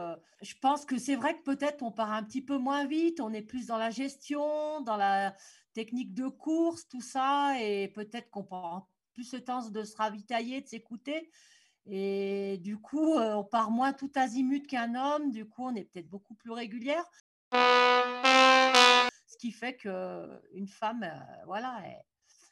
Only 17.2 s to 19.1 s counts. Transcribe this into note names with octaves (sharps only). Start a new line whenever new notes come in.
B3
C4
B3